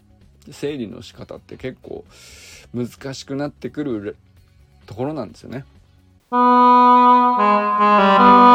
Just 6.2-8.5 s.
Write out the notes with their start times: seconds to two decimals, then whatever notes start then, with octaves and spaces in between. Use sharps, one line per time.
6.33 B3
7.39 G#3
7.79 G#3
7.99 G3
8.19 B3